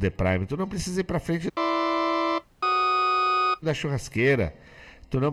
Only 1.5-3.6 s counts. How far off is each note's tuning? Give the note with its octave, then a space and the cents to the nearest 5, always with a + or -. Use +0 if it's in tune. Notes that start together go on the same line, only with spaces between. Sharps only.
E4 +5 D5 +0 C6 -5
F#4 +0 D#6 +0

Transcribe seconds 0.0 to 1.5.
The Prime. Tu não precisa ir para frente